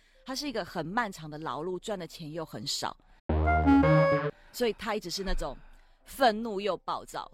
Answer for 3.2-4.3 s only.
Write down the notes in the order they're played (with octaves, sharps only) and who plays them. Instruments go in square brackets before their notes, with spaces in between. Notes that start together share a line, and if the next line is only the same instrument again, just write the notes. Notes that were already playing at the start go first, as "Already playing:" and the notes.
[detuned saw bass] D#2
[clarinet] F5
C#4
[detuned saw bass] D#3 [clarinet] C#5
[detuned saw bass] D3